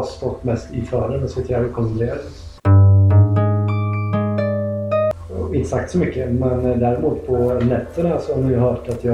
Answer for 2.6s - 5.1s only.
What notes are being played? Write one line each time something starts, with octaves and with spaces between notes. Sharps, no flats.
G2
G#2
G#3
D6
D7
G#3
D5
D#5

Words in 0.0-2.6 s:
stått mest i fören och suttit här och koncentrerat.